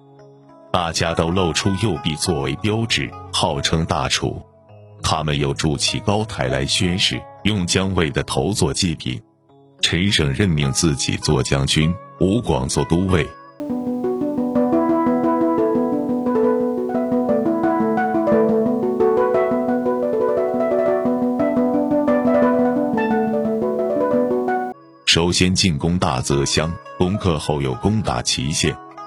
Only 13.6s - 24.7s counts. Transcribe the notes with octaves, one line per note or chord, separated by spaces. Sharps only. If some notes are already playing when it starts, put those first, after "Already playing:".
Already playing: D4
B3
B3
F#4
D4
B3
B3 D5
E4
E4
B3
E4 B4
E4
E4 A4
B3
D4
B3
B3 B4
A4
B3 B4
B3
F#4
F#5
B3 E5
B3
A3 D5
E4
E4 F#5
A3
A3 F#5
E4
D5
A3 B4
A3
B3
F#4
F#4 A4
F#4 B4
F#4 E5
B3
B3 F#5
F#4 B4
B3 D5
A4
F#4 B4
D5
F#4 E5
F#5
B3
E5
F#4 D5
E5
F#4 D5
B3
B3
D4 E5
B3
D4
D4
B3 D5
B3 E5
D5
B3 B4
E5
B3
F#5
D4
A3 A5
A3 F#5
A3
D5
A3 E5
F#4 B4
F#4 E5
D5
D4 B4
B3 D5
F#4
F#4 F#5